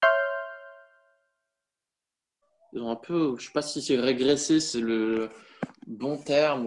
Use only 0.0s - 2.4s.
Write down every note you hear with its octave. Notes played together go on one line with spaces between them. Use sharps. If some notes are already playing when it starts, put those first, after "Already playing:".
C#5 E5 C6 F6 G6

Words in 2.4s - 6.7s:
ils ont un peu, je sais pas si c'est régressé, c'est le bon terme.